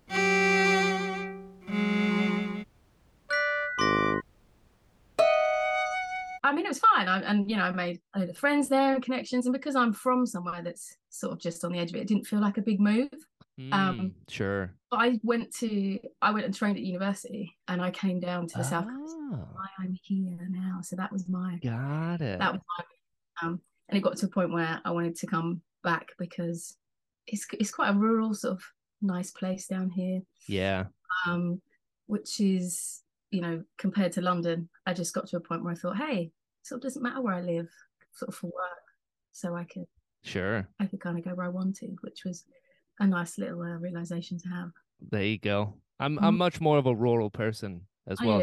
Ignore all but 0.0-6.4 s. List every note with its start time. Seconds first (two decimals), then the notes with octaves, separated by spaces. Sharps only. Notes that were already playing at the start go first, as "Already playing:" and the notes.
0.11 F#3 G4
1.65 F#3 G#3
3.30 D5 F#6 B6
3.79 G#1 C6 D6 A#6
5.19 D#5 E5 F#5